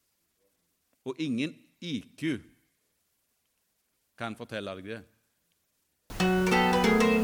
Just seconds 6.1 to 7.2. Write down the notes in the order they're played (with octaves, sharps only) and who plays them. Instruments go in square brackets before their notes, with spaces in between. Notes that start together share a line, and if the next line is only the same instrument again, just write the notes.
[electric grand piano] F#3 [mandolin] F#4
[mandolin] A#4
[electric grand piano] B3 [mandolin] G4 A4
[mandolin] B4
[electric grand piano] A3 [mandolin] G#4 A#4
[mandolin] A#4 C5